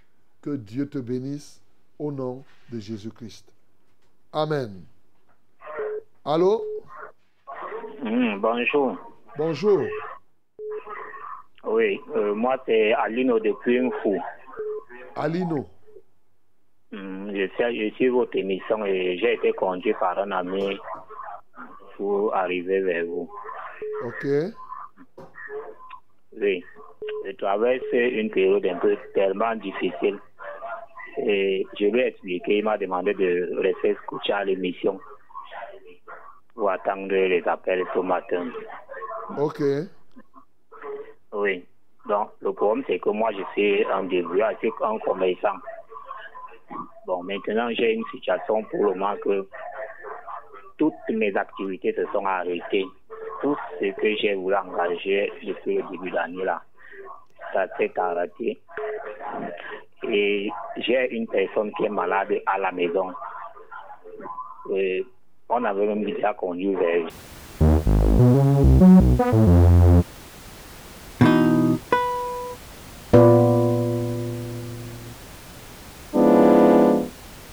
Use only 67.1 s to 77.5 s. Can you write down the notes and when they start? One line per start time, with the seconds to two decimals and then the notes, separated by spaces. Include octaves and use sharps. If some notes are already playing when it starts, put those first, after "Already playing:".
67.61 D#2
67.86 G#1
68.19 B2
68.34 C#3
68.63 C2
68.81 F#3
69.00 B1
69.19 B3
69.32 A2
69.47 F2
71.21 B2 E3 D#4
71.92 B4
73.13 A#2 B3 F4 B4 D5
76.15 F3 G#3 B3 C#4 D4 E4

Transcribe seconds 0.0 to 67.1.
Que Dieu te bénisse au nom de Jésus-Christ. Amen. Allô? Hmm, bonjour. Bonjour. Oui, euh, moi c'est Alino depuis Fou. Alino. Hmm, je, sais, je suis votre émission et j'ai été conduit par un ami pour arriver vers vous. Ok. Oui, je traverse une période un peu tellement difficile. Et je lui ai expliqué, il m'a demandé de rester scotché à l'émission pour attendre les appels ce matin. Ok. Oui. Donc, le problème, c'est que moi, je suis débrouillard, je suis un commerçant. Bon, maintenant, j'ai une situation pour le moment que toutes mes activités se sont arrêtées. Tout ce que j'ai voulu engager depuis le début de l'année, là, ça s'est arrêté. Et j'ai une personne qui est malade à la maison. On avait même déjà conduit vers